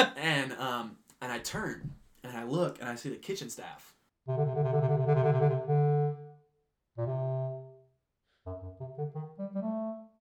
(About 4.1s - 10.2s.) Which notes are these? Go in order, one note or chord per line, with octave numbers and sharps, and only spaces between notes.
C3
D3
C3
D3
C3
D3
C3
D3
C3
D3
C3
D3
C3
D3
C3
D3
A#2
C3
F#2
F#2
C3
D3
D#3
G3
G3
A3